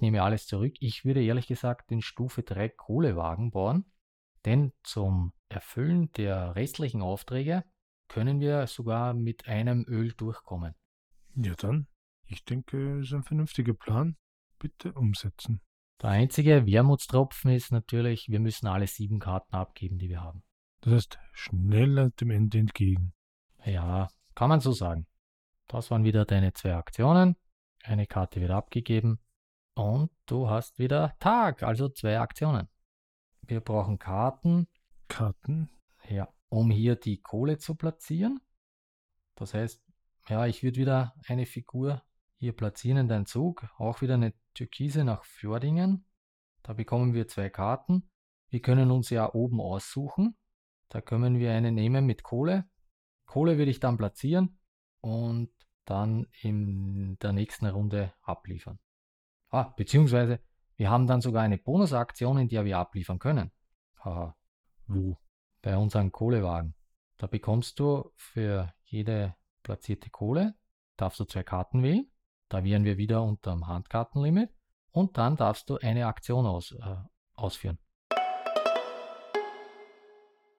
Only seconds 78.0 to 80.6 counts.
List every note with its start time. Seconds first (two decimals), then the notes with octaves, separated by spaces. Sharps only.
78.11 E5
78.17 F#5
78.46 E5
78.56 D#5
78.66 E5
78.76 B4
79.34 G#4